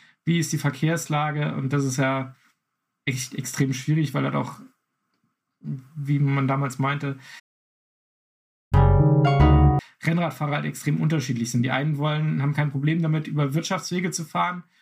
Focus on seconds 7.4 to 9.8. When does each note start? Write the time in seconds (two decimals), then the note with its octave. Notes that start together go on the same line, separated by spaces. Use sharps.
8.74 F#1 C#3 G3
9.00 D#3
9.25 F5 C#6
9.40 D2 D#4 F#4 B4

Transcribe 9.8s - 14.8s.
Rennradfahrer halt extrem unterschiedlich sind. Die einen wollen, haben kein Problem damit, über Wirtschaftswege zu fahren,